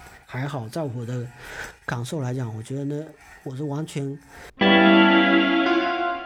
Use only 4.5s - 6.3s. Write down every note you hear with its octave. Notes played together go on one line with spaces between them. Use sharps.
G3 B3 C#4 E4 E5 F5 A5
F4 F#5